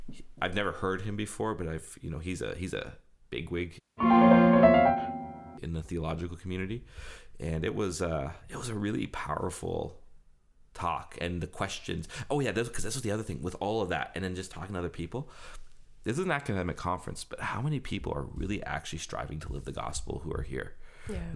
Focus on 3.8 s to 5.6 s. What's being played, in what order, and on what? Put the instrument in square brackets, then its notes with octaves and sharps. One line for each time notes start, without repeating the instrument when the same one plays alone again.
[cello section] F3 A#3 F4 [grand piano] C#6
[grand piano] G5
C#5
C5
C#5
C#5
E5
F5
G5